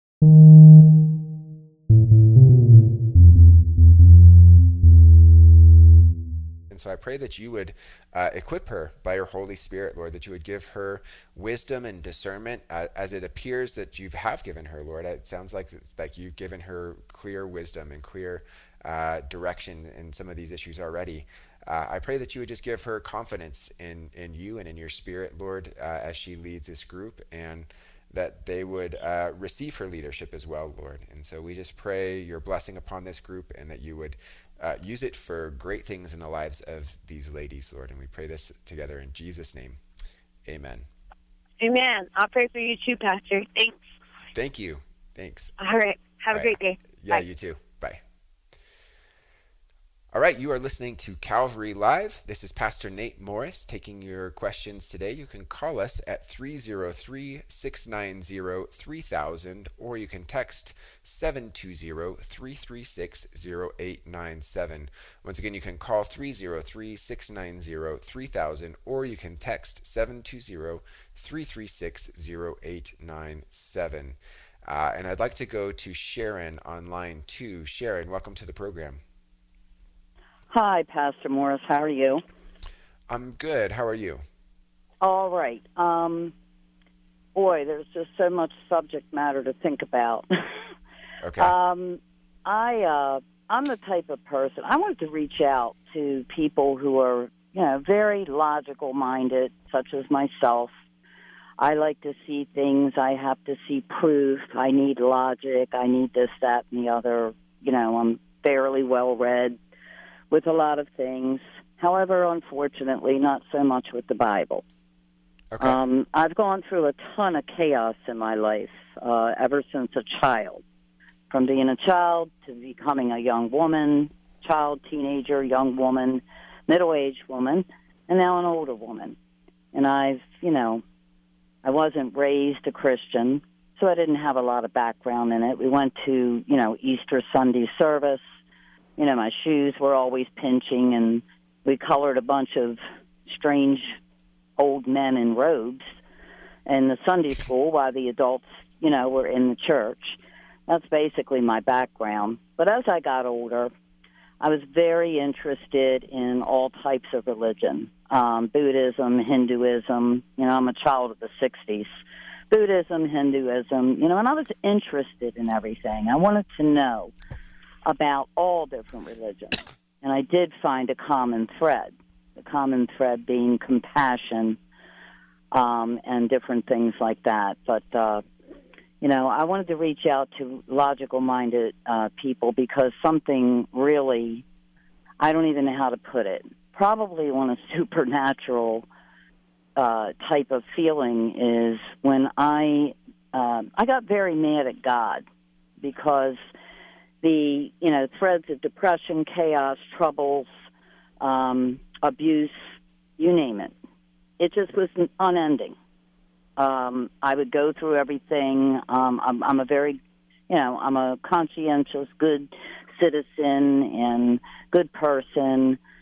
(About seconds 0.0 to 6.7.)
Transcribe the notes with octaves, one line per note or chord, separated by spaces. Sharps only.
D#3
A2
A2
C3
B2
A#2
A2
F2
E2
E2
F2
E2